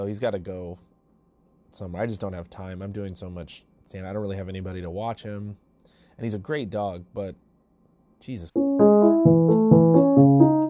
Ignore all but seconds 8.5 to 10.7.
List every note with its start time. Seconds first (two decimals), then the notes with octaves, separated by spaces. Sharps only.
8.56 C#4
8.79 G#3
9.02 E4
9.25 E3
9.48 A3
9.71 E3
9.94 C#4
10.16 C#3
10.40 D#4